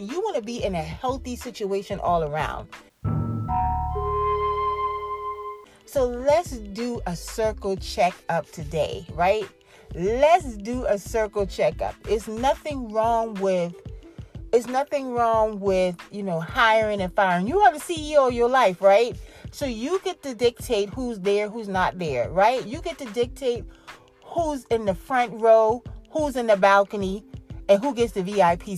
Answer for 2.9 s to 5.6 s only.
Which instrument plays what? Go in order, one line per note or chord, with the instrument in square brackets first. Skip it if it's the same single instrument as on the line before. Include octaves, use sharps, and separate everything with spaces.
[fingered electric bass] A2 D#3 A#3 [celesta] E6
[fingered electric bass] D1 [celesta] F#5 A#5 B5
[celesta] G#4 [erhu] C6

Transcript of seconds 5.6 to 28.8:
So let's do a circle check up today, right? Let's do a circle checkup. It's nothing wrong with it's nothing wrong with, you know, hiring and firing. You are the CEO of your life, right? So you get to dictate who's there, who's not there, right? You get to dictate who's in the front row, who's in the balcony, and who gets the VIP